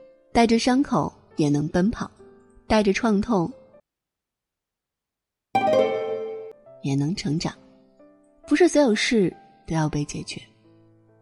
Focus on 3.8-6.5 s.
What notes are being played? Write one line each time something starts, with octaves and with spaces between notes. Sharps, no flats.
G5
G4
D#5
C5
A4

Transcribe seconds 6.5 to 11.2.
也能成长。不是所有事都要被解决。